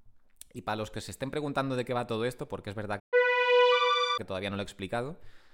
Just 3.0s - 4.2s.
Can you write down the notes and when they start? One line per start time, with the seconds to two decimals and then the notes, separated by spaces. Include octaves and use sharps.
3.13 B4
3.71 D6